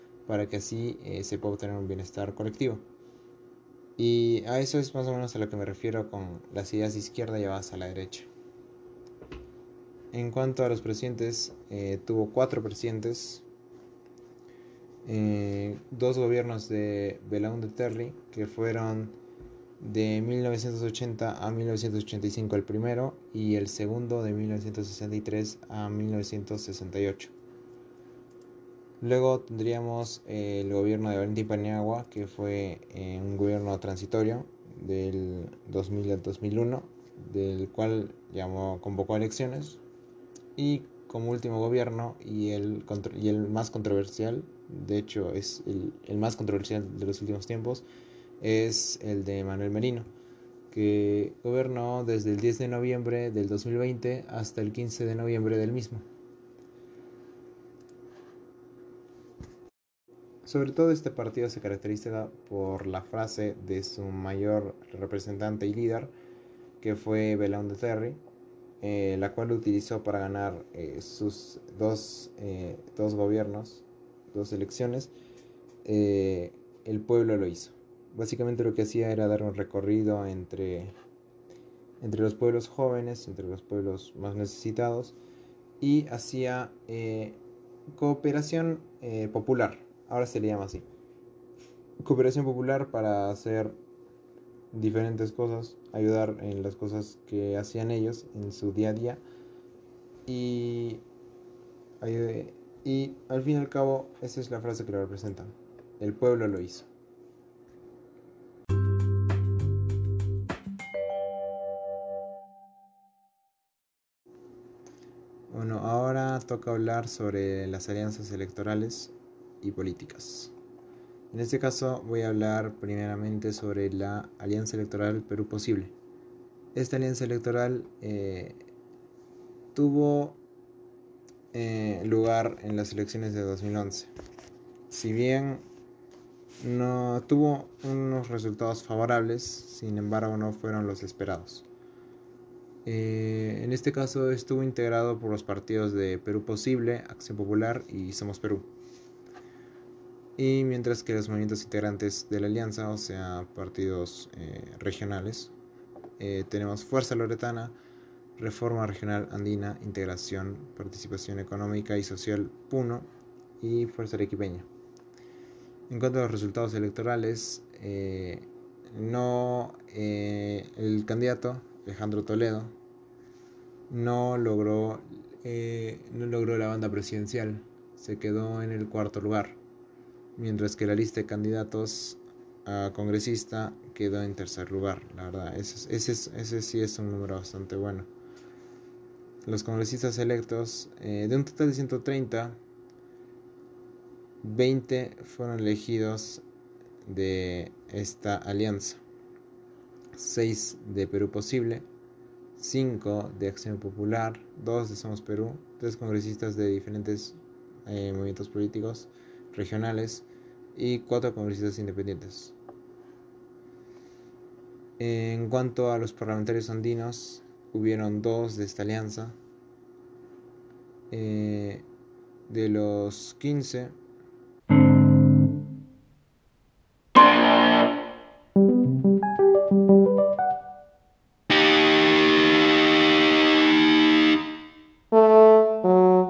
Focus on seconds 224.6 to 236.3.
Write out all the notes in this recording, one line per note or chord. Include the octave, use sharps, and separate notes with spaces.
G#2 D3 C4
A#2 D4 C6
G3
B3
C3
G3
G#5
G4
D5
G3
G3
B4
D5
F#5
D#4 G4
A3
F#3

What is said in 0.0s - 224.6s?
para que así eh, se pueda obtener un bienestar colectivo. Y a eso es más o menos a lo que me refiero con las ideas de izquierda llevadas a la derecha. En cuanto a los presidentes, tuvo cuatro presidentes, eh, dos gobiernos de Belaunde Terry, que fueron de 1980 a 1985 el primero y el segundo de 1963 a 1968. Luego tendríamos el gobierno de Valentín Paniagua, que fue eh, un gobierno transitorio del 2000 al 2001, del cual llamó, convocó elecciones. Y como último gobierno y el, y el más controversial, de hecho es el, más controversial de los últimos tiempos, es el de Manuel Merino, que gobernó desde el 10 de noviembre del 2020 hasta el 15 de noviembre del mismo. Sobre todo este partido se caracteriza por la frase de su mayor representante y líder, que fue Belón de Terry, eh, la cual utilizó para ganar eh, sus dos, eh, dos, gobiernos, dos elecciones. el pueblo lo hizo. Básicamente lo que hacía era dar un recorrido entre, entre los pueblos jóvenes, entre los pueblos más necesitados, y hacía cooperación popular ahora se le llama así. Cooperación popular para hacer diferentes cosas, ayudar en las cosas que hacían ellos en su día a día. Y, y al fin y al cabo, esa es la frase que lo representa. El pueblo lo hizo. Bueno, ahora toca hablar sobre las alianzas electorales y políticas. En este caso voy a hablar primeramente sobre la Alianza Electoral Perú Posible. Esta alianza electoral eh, tuvo eh, lugar en las elecciones de 2011. Si bien no tuvo unos resultados favorables, sin embargo no fueron los esperados. Eh, en este caso estuvo integrado por los partidos de Perú Posible, Acción Popular y Somos Perú y mientras que los movimientos integrantes de la alianza, o sea, partidos eh, regionales, tenemos Fuerza Loretana, Reforma Regional Andina, Integración, Participación Económica y Social PUNO y Fuerza Arequipeña. En cuanto a los resultados electorales, eh, no el candidato Alejandro Toledo no logró, no logró la banda presidencial, se quedó en el cuarto lugar mientras que la lista de candidatos a congresista quedó en tercer lugar. La verdad, ese, ese, sí es un número bastante bueno. Los congresistas electos, eh, de un total de 130, 20 fueron elegidos de esta alianza. 6 de Perú Posible, 5 de Acción Popular, 2 de Somos Perú, 3 congresistas de diferentes eh, movimientos políticos, regionales y cuatro congresistas independientes. En cuanto a los parlamentarios andinos, hubieron dos de esta alianza. Eh, de los 15,